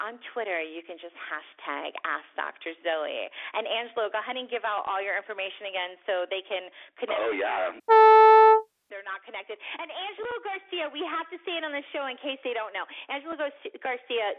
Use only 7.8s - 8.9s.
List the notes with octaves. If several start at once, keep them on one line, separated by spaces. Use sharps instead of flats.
A4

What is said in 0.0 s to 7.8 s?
on Twitter, you can just hashtag Ask Dr. Zoe. And Angelo, go ahead and give out all your information again so they can connect Oh, yeah. if